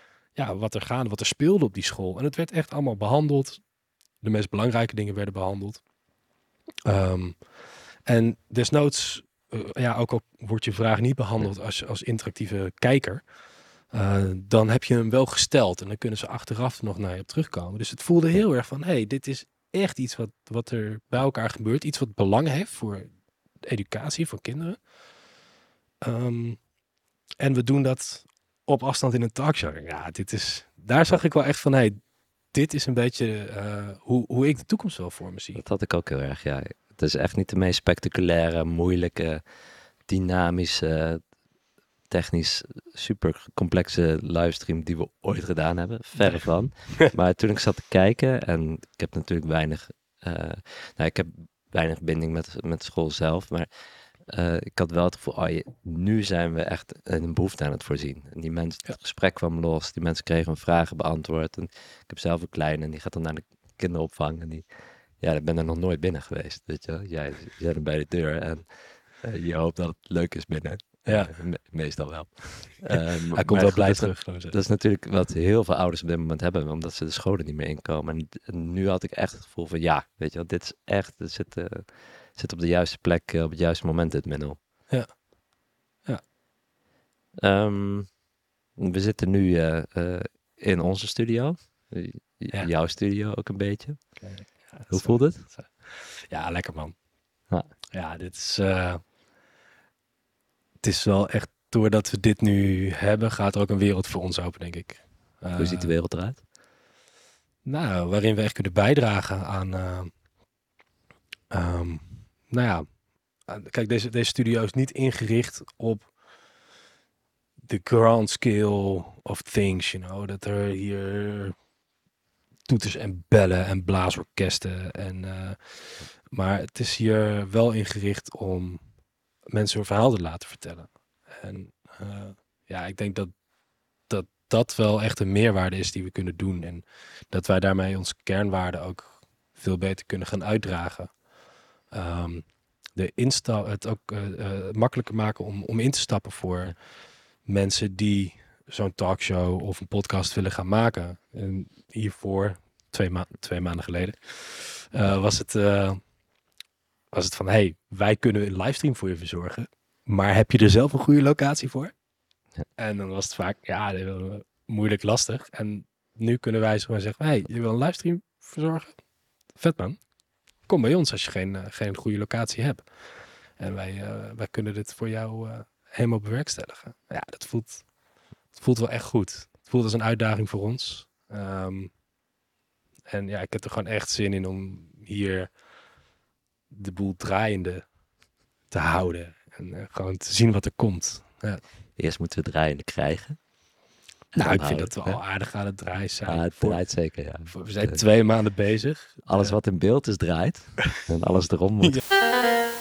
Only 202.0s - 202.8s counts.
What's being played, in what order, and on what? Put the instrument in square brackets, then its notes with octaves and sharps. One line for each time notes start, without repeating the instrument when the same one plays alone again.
[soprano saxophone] G4
A#3
B3
A#3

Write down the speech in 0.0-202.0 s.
ja, wat er gaande, wat er speelde op die school. En het werd echt allemaal behandeld. De meest belangrijke dingen werden behandeld. Ehm, en desnoods, eh, ja, ook al wordt je vraag niet behandeld als, als interactieve kijker, eh, dan heb je hem wel gesteld en dan kunnen ze achteraf nog naar je op terugkomen. Dus het voelde heel erg van, hey, dit is echt iets wat, wat er bij elkaar gebeurt, iets wat belang heeft voor educatie van kinderen. Ehm, en we doen dat op afstand in een talkshow. Ja, dit is, daar zag ik wel echt van, hey, dit is een beetje eh, hoe, hoe ik de toekomst wel voor me zie. Dat had ik ook heel erg, ja. Het is echt niet de meest spectaculaire, moeilijke, dynamische, technisch super complexe livestream die we ooit gedaan hebben. Verre van. maar toen ik zat te kijken, en ik heb natuurlijk weinig, eh, nou, ik heb weinig binding met, met school zelf, maar eh, ik had wel het gevoel, oh, je- nu zijn we echt een behoefte aan het voorzien. En die mensen, Ja. het gesprek kwam los, die mensen kregen hun vragen beantwoord. En ik heb zelf een kleine en die gaat dan naar de kinderopvang en die, ja, ik ben er nog nooit binnen geweest, weet je wel. Jij zit er bij de deur en eh, je hoopt dat het leuk is binnen. Ja. Eh, me- meestal wel. Hij maar komt wel blij dat terug. zo. dat is natuurlijk wat heel veel ouders op dit moment hebben, omdat ze de scholen niet meer inkomen. En, en nu had ik echt het gevoel van, ja, weet je wel, dit is echt, het zit, eh, zit op de juiste plek, eh, op het juiste moment, dit middel. Ja. Ja. Ehm, we zitten nu eh, eh, in onze studio, Ja. jouw studio ook een beetje. Ja, Hoe voelt het? Ja, lekker man. Ja. Ja, dit is... het is wel echt, doordat we dit nu hebben, gaat er ook een wereld voor ons open, denk ik. Hoe ziet de wereld eruit? Nou, waarin we echt kunnen bijdragen aan. eh, ehm, nou ja, aan- kijk, deze, deze studio is niet ingericht op de grand scale of things, you know. Dat er hier toeters en bellen en blaasorkesten en. eh, maar het is hier wel ingericht om mensen hun verhaal te laten vertellen. En eh, ja, ik denk dat, dat dat wel echt een meerwaarde is die we kunnen doen. En dat wij daarmee onze kernwaarden ook veel beter kunnen gaan uitdragen. Ehm, de insta het ook eh, eh, makkelijker maken om, om in te stappen voor mensen die zo'n talkshow of een podcast willen gaan maken. En hiervoor, twee, ma twee maanden geleden, eh, was, het, was het van, hey, wij kunnen een livestream voor je verzorgen, maar heb je er zelf een goede locatie voor? Ja. En dan was het vaak, ja, moeilijk, lastig. En nu kunnen wij gewoon zeggen, hey, je wil een livestream verzorgen? Vet man. Kom bij ons als je geen, eh, geen goede locatie hebt. En wij, eh, wij kunnen dit voor jou eh, helemaal bewerkstelligen. Ja, dat voelt, het voelt wel echt goed. Het voelt als een uitdaging voor ons. Ehm, en ja, ik heb er gewoon echt zin in om hier de boel draaiende te houden. En gewoon te zien wat er komt. Eerst moeten we draaiende krijgen. Nou, ik vind dat we al aardig aan het draaien zijn. Ja, het Voor- draait zeker, ja. voor- we zijn twee maanden bezig. Alles wat in beeld is, draait. En alles erom moeten Ja.